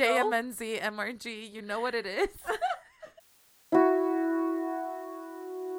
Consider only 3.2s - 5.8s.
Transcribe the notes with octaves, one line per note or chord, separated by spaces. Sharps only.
E4 F#4